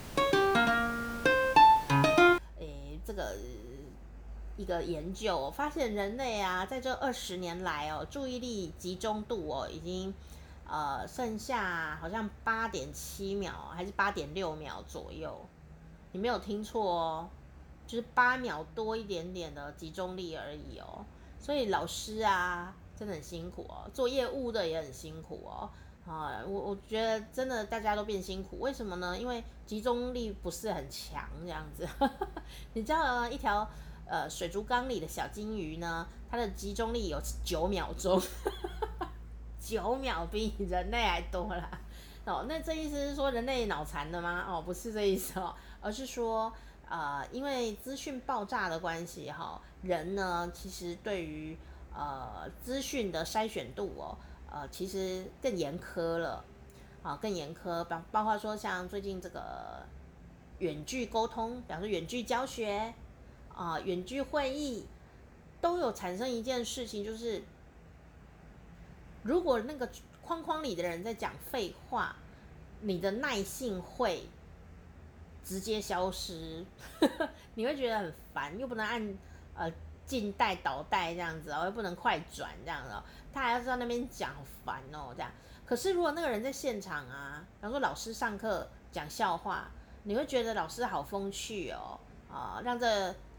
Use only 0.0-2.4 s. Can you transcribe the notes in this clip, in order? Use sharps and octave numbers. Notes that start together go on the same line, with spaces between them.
C#5
G4
A#3
A#3
C5
A5
C#3
D#5
F4